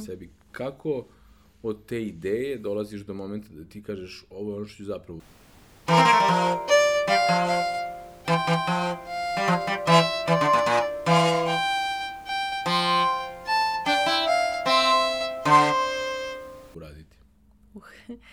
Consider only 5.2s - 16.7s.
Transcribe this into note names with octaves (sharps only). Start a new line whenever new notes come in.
E3 A#4
C4
A#3
A3
G3
F3
D5
G3 F5
F3
F5
E3 G5
E3
F3
F5
G3
F3
G3
E3 E5
E3 D5
D3
A#2
A#2
E3 F5
G5
G5
F3 G5
A5
D4 G5
E4
F5
C4 E5
D3 C5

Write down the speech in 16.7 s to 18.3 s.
uraditi? Uh,